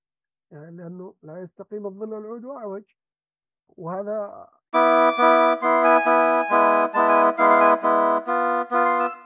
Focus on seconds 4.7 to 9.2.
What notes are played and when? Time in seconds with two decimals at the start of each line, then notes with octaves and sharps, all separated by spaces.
4.74 B3 E4 D6
5.18 B3 E4
5.62 B3 E4 C6
5.84 G#5
6.06 B3 E4
6.50 G#3 B3 E4
6.94 G#3 B3 E4 A5
7.09 G#5
7.38 G#3 B3 E4 F5
7.50 F5
7.60 G#5
7.83 G#3 B3 E4
8.27 B3 F4
8.71 B3 F4
8.85 C6
9.00 E6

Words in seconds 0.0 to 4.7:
يعني لأنه لا يستقيم الظل والعود وأعوج. وهذا